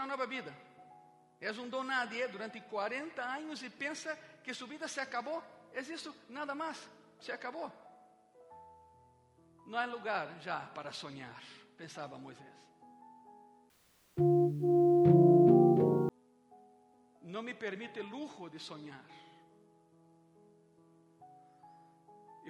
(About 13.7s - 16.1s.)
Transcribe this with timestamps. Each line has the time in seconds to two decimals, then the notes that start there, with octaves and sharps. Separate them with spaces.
14.18 D3 F4
14.62 F4
15.05 D3 F3 E4
15.47 A#3 G4
15.77 G#2 F#4 A#4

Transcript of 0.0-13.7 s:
uma nova vida. És um don nadie durante 40 anos e pensa que sua vida se acabou. É isso, nada mais. Se acabou. Não há lugar já para sonhar, pensava Moisés.